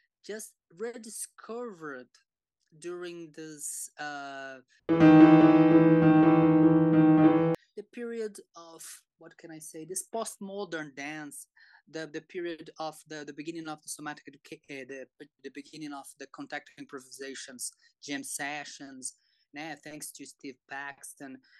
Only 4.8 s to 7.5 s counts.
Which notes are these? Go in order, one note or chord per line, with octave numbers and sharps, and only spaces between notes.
E3
D#3
E3
E3
E3
D#3
E3
D#3
E3
D#3
D#3
E3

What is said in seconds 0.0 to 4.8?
just rediscovered during this uh,